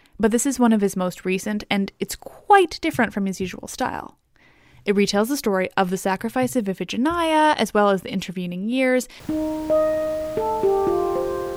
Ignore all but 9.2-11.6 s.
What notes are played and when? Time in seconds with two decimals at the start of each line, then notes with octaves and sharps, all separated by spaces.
9.29 D#4
9.70 D#5
10.37 A4
10.63 G4
10.87 F4
11.16 C5